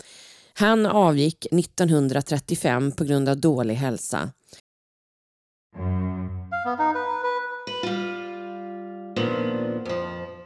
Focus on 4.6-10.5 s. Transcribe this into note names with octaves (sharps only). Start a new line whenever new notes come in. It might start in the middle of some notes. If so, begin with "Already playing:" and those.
F#2
F5
B3
D#4
B4
B4
B4
G3 F4
D#2 A#2 F3 B3 D4
F2 F3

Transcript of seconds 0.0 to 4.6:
Han avgick 1935 på grund av dålig hälsa.